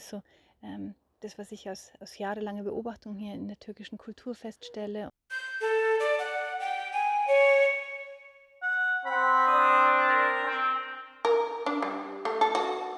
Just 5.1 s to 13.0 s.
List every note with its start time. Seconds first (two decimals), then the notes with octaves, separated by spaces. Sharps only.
5.31 G6
5.61 A4
6.00 D5
6.19 F#5
6.60 G5
6.92 G#5
7.27 C#5
8.62 F#5
9.06 C4 F#5 B5
9.47 D4 D#6
10.08 A#4
10.44 C4
11.25 A#4
11.66 D4
11.82 G3
12.25 A3
12.41 A4
12.55 F#4